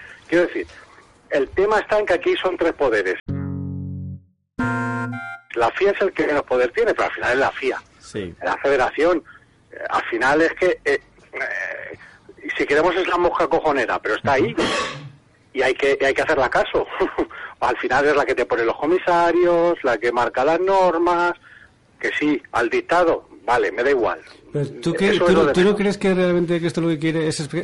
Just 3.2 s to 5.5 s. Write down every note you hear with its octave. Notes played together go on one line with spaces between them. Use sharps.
F#2 C#3
A#2 B3 F4 A#4 C5
F5 G5